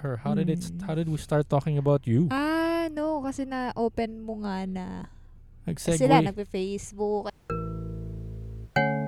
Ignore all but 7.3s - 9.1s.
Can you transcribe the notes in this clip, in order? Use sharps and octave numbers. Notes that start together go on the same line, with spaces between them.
A1 E3 A#4
D3 A3 C#4 C#5 F#5 G#5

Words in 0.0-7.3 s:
her. How did it Mm. how did we start talking about you? Ah, no, kasi na-open mo nga na Nag-segue. sila nagpe-Facebook.